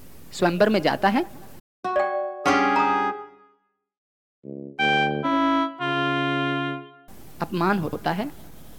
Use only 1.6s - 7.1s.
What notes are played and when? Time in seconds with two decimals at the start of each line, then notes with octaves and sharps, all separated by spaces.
1.84 F#4
1.96 D5 G5
2.46 G2 C#4 F4 G4 G#4 F#5 G5 C#6
2.76 A#5 D#6
4.44 C#2
4.79 D2 G5
5.24 C#4 E4
5.81 C#3 F4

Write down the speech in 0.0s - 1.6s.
स्वयंबर में जाता है।